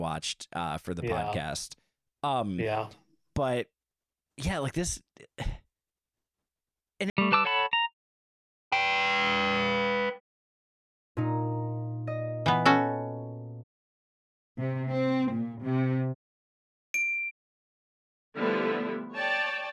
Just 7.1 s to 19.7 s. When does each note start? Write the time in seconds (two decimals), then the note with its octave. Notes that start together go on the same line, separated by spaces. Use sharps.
7.18 G3 A3
7.32 G3 B4 A5 D6 E6
7.45 A4 C#5 F#5 A5 B5
7.73 A#5
8.72 B4 G5
11.17 A#2 D#4
12.07 D#5
12.46 E3 B3
12.65 C#4 F#4 A4
14.59 C3
14.92 C4
15.32 A#2
15.63 C3
16.94 D7
18.36 D3 F3 G3 A3 B3 E4
19.15 C#5 D5 G5 A5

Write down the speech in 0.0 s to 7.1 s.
watched uh for the Yeah. podcast um Yeah. but yeah, like this, and